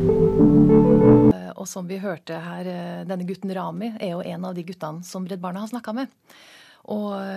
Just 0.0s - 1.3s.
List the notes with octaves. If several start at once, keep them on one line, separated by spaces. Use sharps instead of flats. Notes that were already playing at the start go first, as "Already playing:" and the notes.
Already playing: G2 E3 B3 G4
A4
D3 F#3 A3 D4
A4
B4
B2 A3 D4 A4